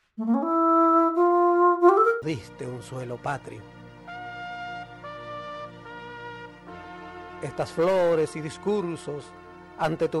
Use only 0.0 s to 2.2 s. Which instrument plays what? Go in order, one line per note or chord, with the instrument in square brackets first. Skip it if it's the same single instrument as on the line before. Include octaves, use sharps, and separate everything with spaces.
[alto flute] A3
A#3
C#4
E4
F4
F4
G4
A4
A#4